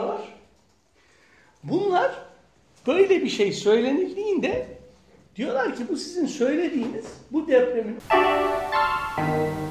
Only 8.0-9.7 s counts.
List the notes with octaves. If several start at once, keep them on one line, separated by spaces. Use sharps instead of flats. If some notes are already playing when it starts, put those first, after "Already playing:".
D4 F#4 G4 D5 E5 A5
A5 C6 C#6 E6 F6
G1 D#3 B6